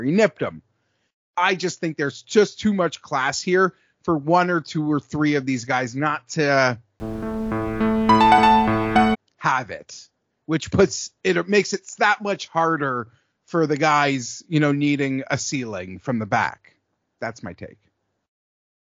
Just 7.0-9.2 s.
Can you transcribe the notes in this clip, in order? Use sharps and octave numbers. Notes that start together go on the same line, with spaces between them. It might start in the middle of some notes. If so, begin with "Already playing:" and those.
Already playing: A2
A3
A2
A3
A2 B5
A5
F#5
A3
A5
A2
A3 F#5